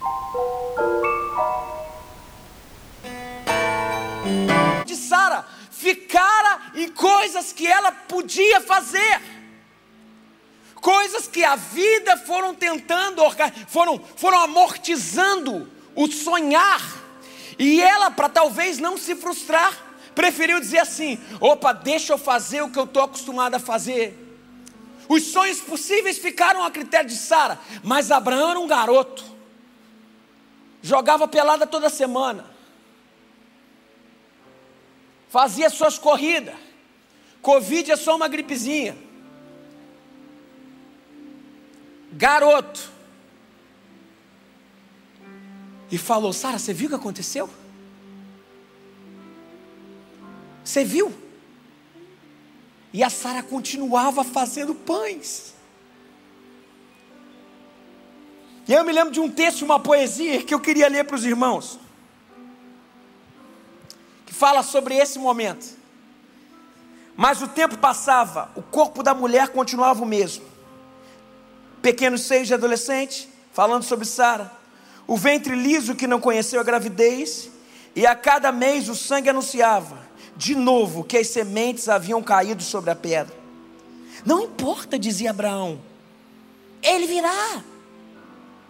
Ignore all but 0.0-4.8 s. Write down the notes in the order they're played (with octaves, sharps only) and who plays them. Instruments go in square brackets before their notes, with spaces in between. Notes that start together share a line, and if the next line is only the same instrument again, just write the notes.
[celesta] G5 A#5 C6
B4 F#5
F4 A#4 D5 A5 F6
C#6 D6 C#7 E7
D#5 F#5 A#5 B5
[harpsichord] B3
[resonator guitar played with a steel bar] A2 A5 [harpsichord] A#4 B4 E5
[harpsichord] G5
G2 F#4
[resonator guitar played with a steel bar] D3 E3 D5 [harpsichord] F3 F#4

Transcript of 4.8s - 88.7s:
de Sara ficara em coisas que ela podia fazer coisas que a vida foram tentando, foram, foram amortizando o sonhar, e ela, para talvez não se frustrar, preferiu dizer assim: opa, deixa eu fazer o que eu estou acostumado a fazer. Os sonhos possíveis ficaram a critério de Sara, mas Abraão era um garoto, jogava pelada toda semana, fazia suas corridas. Covid é só uma gripezinha garoto, e falou: Sara, você viu o que aconteceu? Você viu? E a Sara continuava fazendo pães. E eu me lembro de um texto, uma poesia que eu queria ler para os irmãos, que fala sobre esse momento. Mas o tempo passava, o corpo da mulher continuava o mesmo pequenos seios de adolescente, falando sobre Sara, o ventre liso que não conheceu a gravidez, e a cada mês o sangue anunciava, de novo, que as sementes haviam caído sobre a pedra. Não importa, dizia Abraão, ele virá.